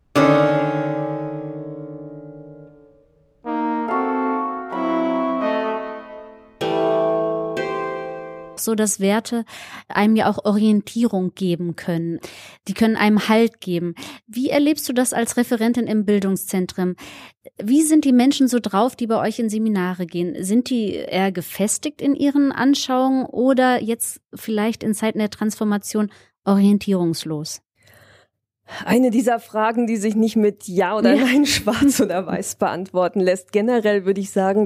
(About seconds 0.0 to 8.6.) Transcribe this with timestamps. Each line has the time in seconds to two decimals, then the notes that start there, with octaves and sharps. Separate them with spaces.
0.15 D3 D#3 C#4
3.45 A#3 D#4
3.88 C4 F#4 A4 F5
4.72 F#3 C4 E4 B5
5.41 A3 D#5
6.61 E3 G3 A3
7.57 G4 C5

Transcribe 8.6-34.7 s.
so, dass Werte einem ja auch Orientierung geben können. Die können einem Halt geben. Wie erlebst du das als Referentin im Bildungszentrum? Wie sind die Menschen so drauf, die bei euch in Seminare gehen? Sind die eher gefestigt in ihren Anschauungen oder jetzt vielleicht in Zeiten der Transformation orientierungslos? Eine dieser Fragen, die sich nicht mit Ja oder ja. Nein, schwarz oder weiß beantworten lässt. Generell würde ich sagen,